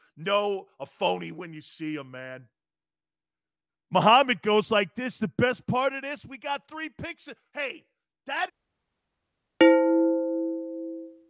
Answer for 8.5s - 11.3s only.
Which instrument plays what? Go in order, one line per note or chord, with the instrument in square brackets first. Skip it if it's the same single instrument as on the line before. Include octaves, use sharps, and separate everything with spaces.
[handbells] E4 C5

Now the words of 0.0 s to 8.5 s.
know a phony when you see him, man. Muhammad goes like this. The best part of this, we got three picks. Hey, that